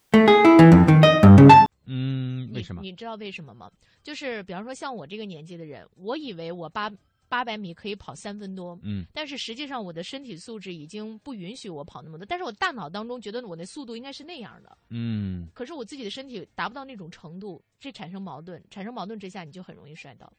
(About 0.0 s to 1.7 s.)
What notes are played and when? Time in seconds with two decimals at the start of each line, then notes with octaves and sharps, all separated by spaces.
0.14 A3
0.28 G#4
0.45 E4
0.59 E3
0.72 F2
0.88 D#3
1.03 D#5
1.23 G2
1.38 C#3
1.49 A5